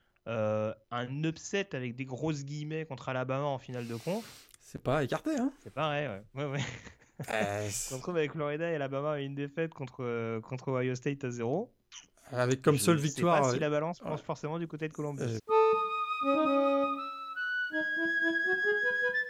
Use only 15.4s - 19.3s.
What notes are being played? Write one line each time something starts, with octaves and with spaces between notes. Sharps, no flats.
A4 D#6
C#4
D#4
C#4
E6
F#6
D#4 G#6
E4
E4
F#4
G#4
B4
B4
A6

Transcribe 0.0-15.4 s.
euh, un upset avec des grosses guillemets contre Alabama en finale de conf. C'est pas écarté, hein C'est pareil, ouais. ouais, ouais. on trouve avec Florida et Alabama une défaite contre, contre Ohio State à zéro. Avec comme seule victoire. Pas si la balance pense forcément du côté de Columbus.